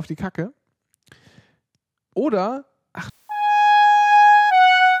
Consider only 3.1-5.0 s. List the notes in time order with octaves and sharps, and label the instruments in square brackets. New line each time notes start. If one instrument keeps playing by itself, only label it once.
[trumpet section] G#5
F#5